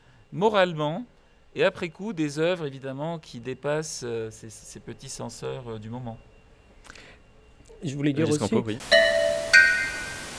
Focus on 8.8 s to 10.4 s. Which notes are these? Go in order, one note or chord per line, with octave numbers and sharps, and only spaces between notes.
D5 E5 A#6 F#7
F#6 G6 A#6 C7 D7 D#7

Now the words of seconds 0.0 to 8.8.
moralement, et après coup, des œuvres évidemment qui dépassent ces, ces, petits censeurs du moment. Je voulais dire aussi,